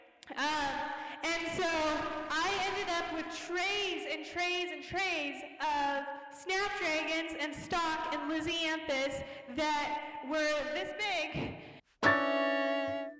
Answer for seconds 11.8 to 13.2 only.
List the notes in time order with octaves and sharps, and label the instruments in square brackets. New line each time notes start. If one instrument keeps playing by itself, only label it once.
[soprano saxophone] C#4 [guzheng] D4 E4 B4 [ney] E5 [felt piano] C#6 A6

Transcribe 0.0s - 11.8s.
Um, and so I ended up with trays and trays and trays of snapdragons and stock and lisianthus that were this big.